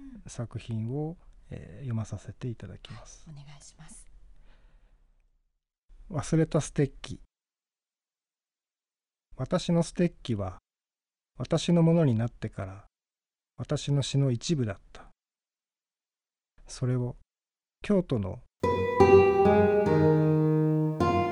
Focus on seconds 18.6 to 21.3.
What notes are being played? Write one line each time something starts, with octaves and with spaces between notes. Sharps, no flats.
B4
G4
G#3
D#3
F4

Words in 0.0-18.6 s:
作品を、えー、読まさせていただきます、お願いします。忘れたステッキ。私のステッキは私のものになってから私の詩の一部だった。それを京都の